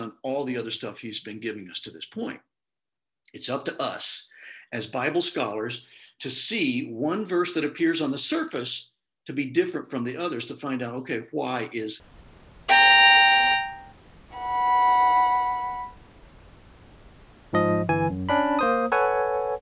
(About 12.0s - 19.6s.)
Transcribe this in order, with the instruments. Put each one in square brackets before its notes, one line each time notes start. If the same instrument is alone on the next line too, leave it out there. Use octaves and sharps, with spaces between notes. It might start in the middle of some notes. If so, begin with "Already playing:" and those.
[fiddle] G5 A#5
[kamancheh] F#5 B5
[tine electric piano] G#2 F3 D#5
G1 E3 G#5
F#2
C#4 D4 B5
A#3 C5 D#6
A4 B4 C#5 F#5 G#5